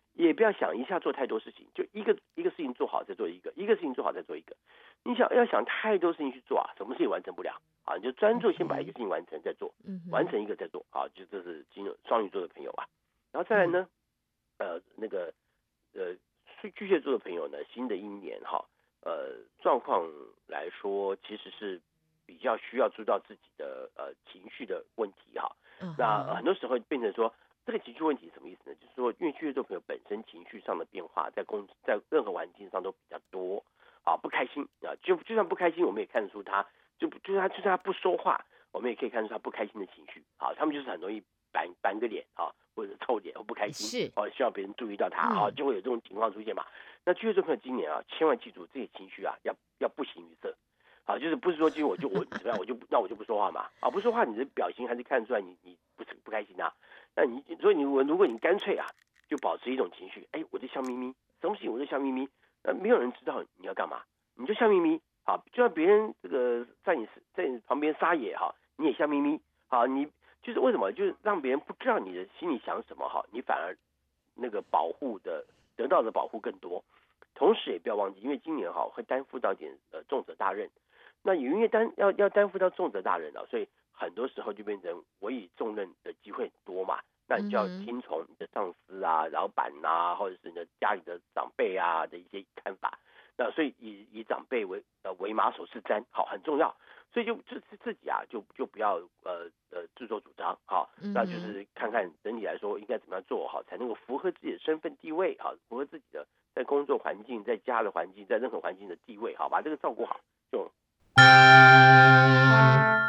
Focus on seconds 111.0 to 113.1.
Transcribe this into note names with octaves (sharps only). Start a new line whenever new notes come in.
C3 G5 F6 A6
A3